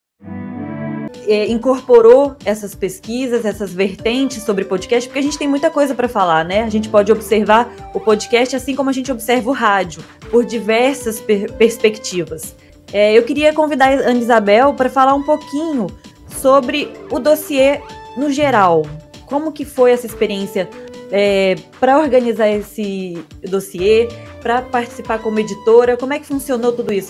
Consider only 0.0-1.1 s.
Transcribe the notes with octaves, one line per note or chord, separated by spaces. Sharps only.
G2 E3 B3
D3 A3 E4